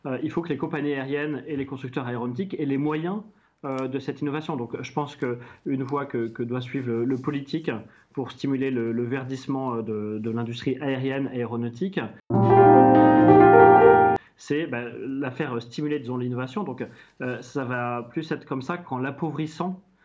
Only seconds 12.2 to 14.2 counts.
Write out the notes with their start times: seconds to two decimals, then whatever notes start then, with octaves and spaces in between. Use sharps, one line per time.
12.30 A#2 G3
12.50 G4
12.57 F4
12.65 D#4
12.73 C4
12.95 D#4
13.17 A#2 F3 F4
13.28 G4
13.40 F4
13.53 A#4
13.59 G4
13.76 G4
13.81 A#4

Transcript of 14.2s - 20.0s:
c'est bah, la faire stimuler disons l'innovation. Donc euh, ça va plus être comme ça qu'en l'appauvrissant